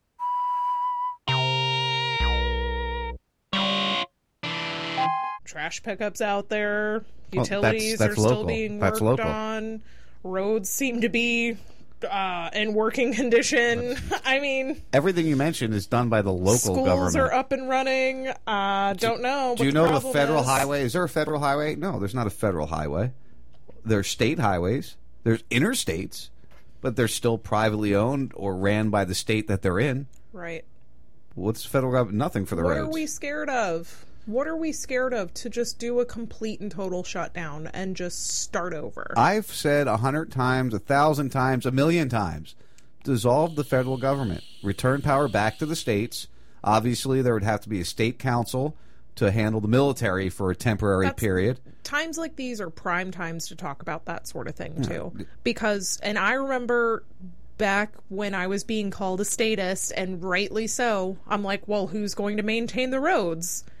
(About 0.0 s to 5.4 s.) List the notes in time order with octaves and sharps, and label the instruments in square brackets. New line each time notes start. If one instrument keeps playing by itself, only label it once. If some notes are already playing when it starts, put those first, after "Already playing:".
[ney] B5
[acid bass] C3 [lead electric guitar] A#4
[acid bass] B1
[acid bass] G3 [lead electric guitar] F4 C#5
[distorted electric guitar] E3 D4
[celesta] G5 [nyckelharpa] G#5 C6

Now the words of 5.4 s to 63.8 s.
Trash pickups out there. Well, that's- Utilities that's are still being That's worked local. on. Roads seem to be uh, in working condition. I mean, Everything you mentioned is done by the local schools government. are up and running. Uh, don't know. what Do you know the federal is. highway? Is there a federal highway? No, there's not a federal highway. There's state highways. There's interstates, but they're still privately owned or ran by the state that they're in. Right. What's the federal government? Nothing for the What roads. are we scared of? What are we scared of to just do a complete and total shutdown and just start over? I've said a hundred times, a thousand times, a million times dissolve the federal government, return power back to the states. Obviously, there would have to be a state council to handle the military for a temporary That's- period. times like these are prime times to talk about that sort of thing Yeah. too because and i remember back when i was being called a statist and rightly so i'm like well who's going to maintain the roads